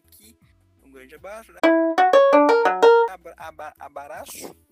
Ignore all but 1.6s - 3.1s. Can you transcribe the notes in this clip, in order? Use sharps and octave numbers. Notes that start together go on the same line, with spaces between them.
E4
F#4
C#5
D4
A#4
F#3
A#4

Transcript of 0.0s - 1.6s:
aqui, um grande abraço, né?